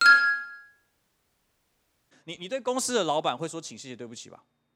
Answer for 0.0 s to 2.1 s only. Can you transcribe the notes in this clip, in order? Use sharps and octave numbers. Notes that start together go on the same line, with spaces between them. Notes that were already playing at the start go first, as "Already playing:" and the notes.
F6 G#6